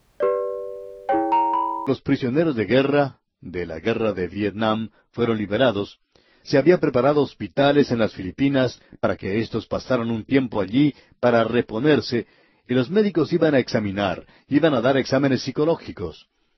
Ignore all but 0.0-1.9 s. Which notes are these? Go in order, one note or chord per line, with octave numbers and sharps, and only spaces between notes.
G4 B4 D5
E4 G#4 C#5 G5
A#5
B5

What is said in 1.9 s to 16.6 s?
los prisioneros de guerra, de la guerra de Vietnam, fueron liberados, se había preparado hospitales en las Filipinas para que éstos pasaran un tiempo allí para reponerse, y los médicos iban a examinar, iban a dar exámenes psicológicos.